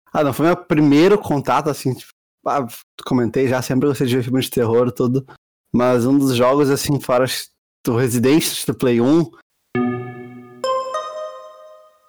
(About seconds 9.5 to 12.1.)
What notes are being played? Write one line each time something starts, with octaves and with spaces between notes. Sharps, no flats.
B2
C5
D#5